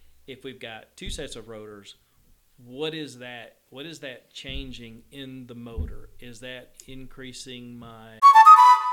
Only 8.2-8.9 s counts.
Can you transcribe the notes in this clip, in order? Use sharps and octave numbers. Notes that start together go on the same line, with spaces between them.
C#6
A5
D#6
B5